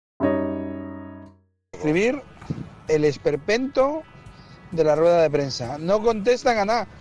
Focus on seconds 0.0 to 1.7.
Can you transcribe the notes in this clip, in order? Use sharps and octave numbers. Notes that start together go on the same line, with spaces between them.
F#2 G3 D#4 C#5 D#5